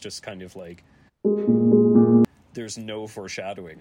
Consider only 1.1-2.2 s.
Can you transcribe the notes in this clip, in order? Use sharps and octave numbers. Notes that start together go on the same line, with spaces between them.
G#3
A#2
G#3
A#2